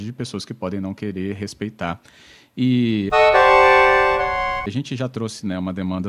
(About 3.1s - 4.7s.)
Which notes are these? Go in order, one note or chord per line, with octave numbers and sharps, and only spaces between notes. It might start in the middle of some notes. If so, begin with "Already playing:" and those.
A4 D#5 F#5 C#6 D#6 E6
G4 C5 D5 F#5 A5 C#6
C#5 F#5 C6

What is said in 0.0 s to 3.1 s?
de pessoas que podem não querer respeitar. E